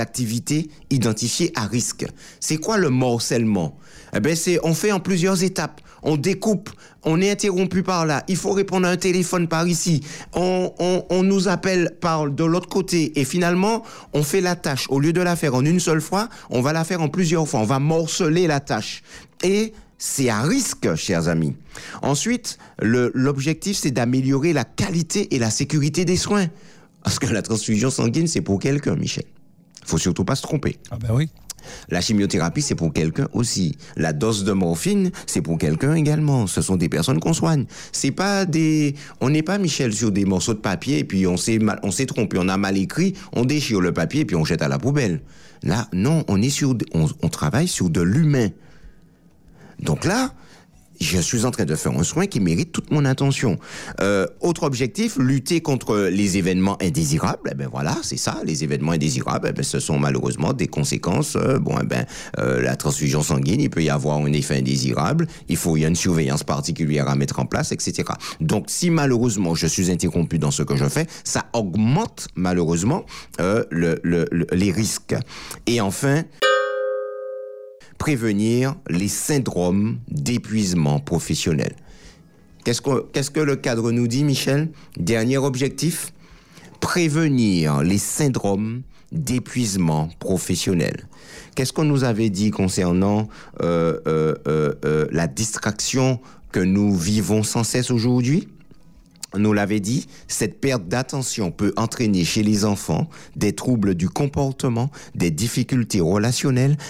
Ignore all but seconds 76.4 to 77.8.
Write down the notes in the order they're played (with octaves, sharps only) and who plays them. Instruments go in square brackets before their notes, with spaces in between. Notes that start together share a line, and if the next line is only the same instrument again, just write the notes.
[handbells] G#4 C5 C#5 D#6 G6